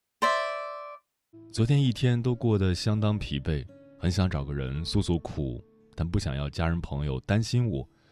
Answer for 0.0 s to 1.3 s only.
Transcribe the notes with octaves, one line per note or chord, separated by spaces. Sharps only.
C5 D5 E5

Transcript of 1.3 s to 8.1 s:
昨天一天都过得相当疲惫，很想找个人诉诉苦，但不想要家人朋友担心我。